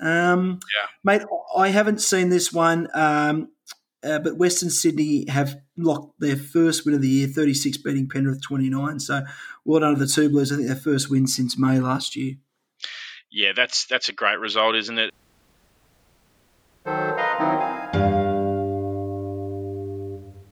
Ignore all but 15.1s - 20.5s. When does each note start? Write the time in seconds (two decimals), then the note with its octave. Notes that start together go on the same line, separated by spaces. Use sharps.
16.86 D#3 F#3 A4 C5
17.17 B4 D#5 F5 A#5 C6
17.39 D#3 F#3 C4 D#4 E4
17.60 F5 G#5
17.93 G2 F5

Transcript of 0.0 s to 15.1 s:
Um, Yeah. Mate, I haven't seen this one, um, uh, but Western Sydney have locked their first win of the year, 36 beating Penrith 29. So well done to the two Blues. I think their first win since May last year. Yeah, that's that's a great result, isn't it?